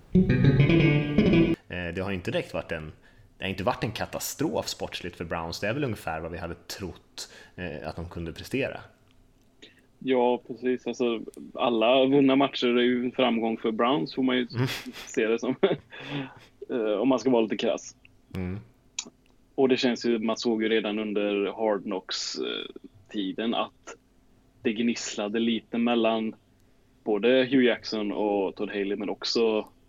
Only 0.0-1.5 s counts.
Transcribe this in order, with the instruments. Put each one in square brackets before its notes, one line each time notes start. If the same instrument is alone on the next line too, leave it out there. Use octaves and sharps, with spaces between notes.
[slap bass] F#3
B2
C#3
D3
E3
D3
G#3
F#3
E3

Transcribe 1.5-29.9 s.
Eh, det har inte direkt varit en det har inte varit en katastrof sportsligt för Browns, det är väl ungefär vad vi hade trott eh, att de kunde prestera. Ja, precis. Alltså, alla vunna matcher är ju en framgång för Browns, får man ju mm. se det som. Eh, om man ska vara lite krass. Mm. Och det känns ju, man såg ju redan under Hard Knocks-tiden att det gnisslade lite mellan både Hugh Jackson och Todd Haley, men också